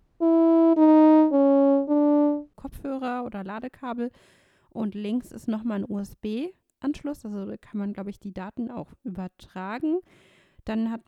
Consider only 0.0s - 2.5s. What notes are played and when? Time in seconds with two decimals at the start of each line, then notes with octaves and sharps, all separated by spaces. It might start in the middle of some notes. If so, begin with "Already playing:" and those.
0.22 E4
0.77 D#4
1.32 C#4
1.89 D4